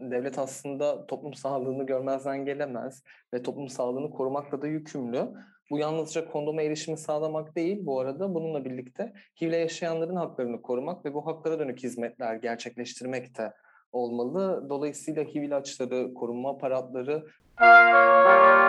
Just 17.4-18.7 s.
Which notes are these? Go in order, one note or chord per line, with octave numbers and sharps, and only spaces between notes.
A#3 F4 F5
C#5
G3 A#3 F4